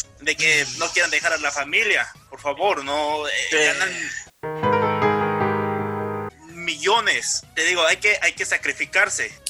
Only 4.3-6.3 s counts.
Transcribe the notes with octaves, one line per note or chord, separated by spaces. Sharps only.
D#3
G#2 B4
A#4
D#3 A4
G#2 G#4
D#3 G#4
G#2 G4
D#3
G#2
D#3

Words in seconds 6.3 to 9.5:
millones. Te digo, hay que, hay que sacrificarse.